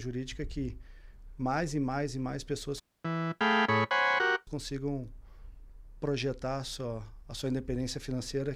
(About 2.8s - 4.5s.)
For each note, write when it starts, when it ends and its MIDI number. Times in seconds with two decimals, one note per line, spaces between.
3.05 3.32 52
3.41 3.65 57
3.41 3.65 68
3.41 3.65 77
3.41 3.65 79
3.41 3.65 83
3.69 3.84 45
3.69 3.84 68
3.69 3.84 73
3.69 3.84 83
3.91 4.19 72
3.91 4.19 73
3.91 4.19 78
3.91 4.19 80
3.91 4.19 83
4.20 4.36 66
4.20 4.36 67
4.20 4.36 70
4.20 4.36 78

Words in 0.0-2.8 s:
jurídica que mais e mais e mais pessoas